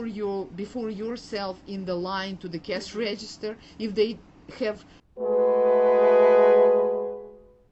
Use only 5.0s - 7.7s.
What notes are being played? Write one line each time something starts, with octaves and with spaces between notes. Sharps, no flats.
G#3 A3 F#4 B4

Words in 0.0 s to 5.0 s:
you before yourself in the line to the cash register if they have